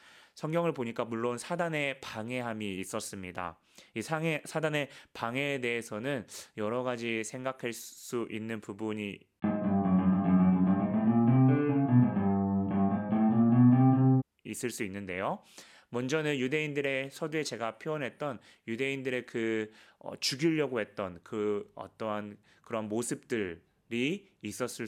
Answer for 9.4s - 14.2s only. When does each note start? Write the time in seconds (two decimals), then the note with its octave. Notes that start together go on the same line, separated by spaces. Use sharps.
9.44 G#2
9.64 G2
9.85 F#2
9.99 F#2
10.12 G2
10.25 F#2
10.40 F#2
10.53 F#2
10.67 G2
10.80 G#2
10.94 A2
11.07 A#2
11.28 C3
11.48 D3
11.69 C#3
11.89 B2
12.02 G#2
12.16 G2
12.71 G2
12.91 G#2
13.12 A2
13.32 A#2
13.52 B2
13.73 C3
13.93 C3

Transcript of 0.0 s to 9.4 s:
성경을 보니까 물론 사단의 방해함이 있었습니다. 이 상해, 사단의 방해에 대해서는 여러 가지 생각할 수 있는 부분이